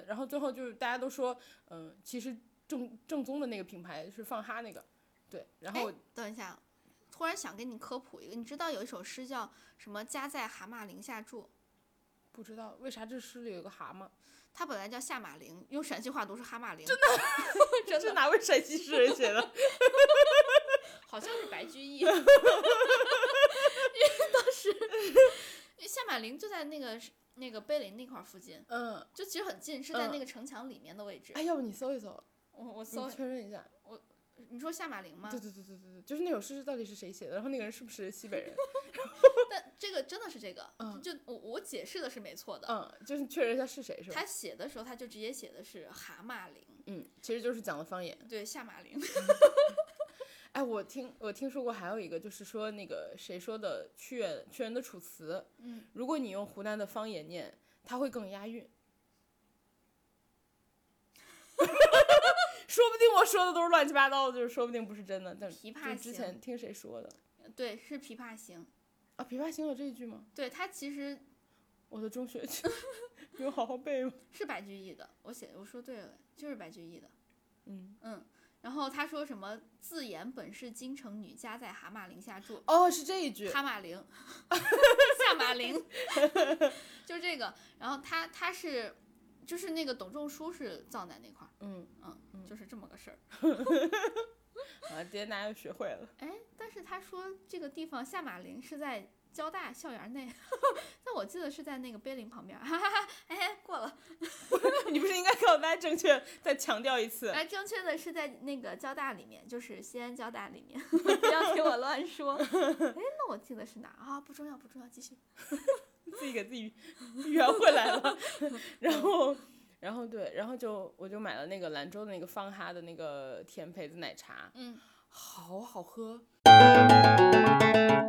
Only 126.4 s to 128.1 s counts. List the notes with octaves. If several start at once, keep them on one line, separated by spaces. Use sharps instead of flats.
A2 G5
B3
A2
A2 G#5
A2
F#3
A3
C#3
A3
A3
C#3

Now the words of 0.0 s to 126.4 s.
然后最后就是大家都说，嗯，其实正正宗的那个品牌是放哈那个，对。然后哎等一下，突然想给你科普一个，你知道有一首诗叫什么“家在蛤蟆陵下住不知道为啥这诗里有个蛤蟆，”，它本来叫下马陵，用陕西话读是蛤蟆陵。这是哪位陕西诗人写的？好像是白居易，因为当时，因为下马陵就在那个那个碑林那块附近，嗯，就其实很近，是在嗯那个城墙里面的位置。哎，要不你搜一搜，我我搜，确认一下。你说下马陵吗对？对对对对对，就是那首诗到底是谁写的？然后那个人是不是西北人？但这个真的是这个，嗯就我我解释的是没错的。嗯，就是确认一下是谁是吧？他写的时候，他就直接写的是蛤蟆陵，嗯，其实就是讲的方言。对，下马陵。哎，我听我听说过还有一个，就是说那个谁说的屈原屈原的《楚辞》，嗯，如果你用湖南的方言念，它会更押韵。说不定我说的都是乱七八糟的，就是说不定不是真的。但琵琶就之前听谁说的对，是《琵琶行》。啊？琵琶行有这一句吗？对，它其实我的中学没有 好好背吗？是白居易的，我写我说对了，就是白居易的。嗯嗯，然后他说什么“自言本是京城女，家在蛤蟆陵下住”，哦，是这一句。蛤蟆陵，下马陵，就这个。然后他他是就是那个董仲舒是葬在那块儿，嗯嗯，就是这么个事儿。啊，今天大家又学会了。哎，但是他说这个地方下马陵是在交大校园内，但我记得是在那个碑林旁边，哈哈哈，哎，过了。你不是应该告诉大家正确再强调一次？哎，正确的是在那个交大里面，就是西安交大里面，不要听我乱说。哎，那我记得是哪儿啊？不重要，不重要，继续。自己给自己圆回来了。然后，然后对，然后就我就买了那个兰州的那个方哈的那个甜培子奶茶，嗯，好好喝，